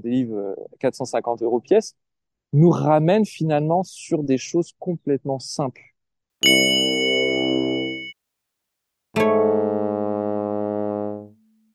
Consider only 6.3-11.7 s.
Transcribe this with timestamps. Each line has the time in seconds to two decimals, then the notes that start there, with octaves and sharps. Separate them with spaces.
6.43 C2 C#7 F#7
9.16 G#2 A3 C#5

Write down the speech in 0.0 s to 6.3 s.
des livres 450 euh, euros pièce, nous ramènent finalement sur des choses complètement simples.